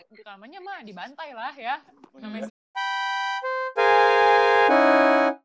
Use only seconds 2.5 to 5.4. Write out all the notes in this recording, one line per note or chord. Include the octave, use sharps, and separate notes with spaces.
G5 B5
C5
G#4 A#4 C5 F5 G#5
C#4 D#4 E4 F#5 G#5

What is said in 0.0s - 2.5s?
namanya mah dibantai lah ya. Namanya